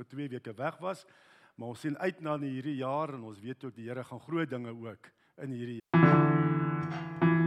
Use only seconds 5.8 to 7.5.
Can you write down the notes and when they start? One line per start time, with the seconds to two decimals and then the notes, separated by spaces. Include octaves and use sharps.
5.94 E3
6.03 D3
6.11 E3
7.22 E3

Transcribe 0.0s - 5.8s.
vir 2 weke weg was. Maar ons sien uit na hierdie jaar en ons weet ook die Here gaan groot dinge ook in hierdie